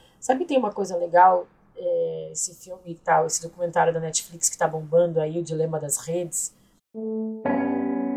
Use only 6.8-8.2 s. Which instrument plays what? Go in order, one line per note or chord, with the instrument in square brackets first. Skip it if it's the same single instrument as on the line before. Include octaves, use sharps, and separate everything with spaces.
[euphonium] A3
[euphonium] G2 [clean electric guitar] B3 C#4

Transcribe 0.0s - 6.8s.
Sabe, tem uma coisa legal, é, esse filme e tal, esse documentário da Netflix que tá bombando aí, o Dilema das Redes.